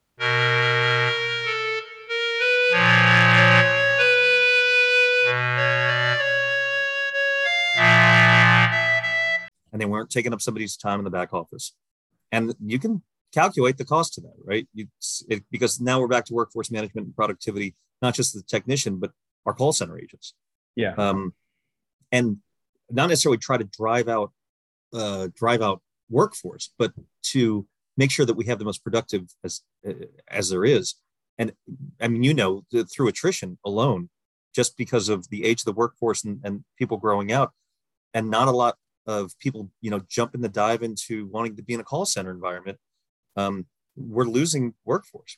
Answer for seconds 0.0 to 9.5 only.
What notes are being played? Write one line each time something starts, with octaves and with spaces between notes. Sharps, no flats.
B2 A#4
A4
A#4
B4
A#2 F3 C#5
C#5
B4
B2
C#5
D5
C#5
C#5
F5
A#2 F3 E5
E5
E5